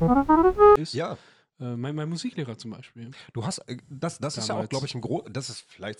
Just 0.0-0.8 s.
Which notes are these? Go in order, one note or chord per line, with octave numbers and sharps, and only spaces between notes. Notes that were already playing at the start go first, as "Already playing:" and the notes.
E3
B3
C#4
D#4
E4
F#4
G#4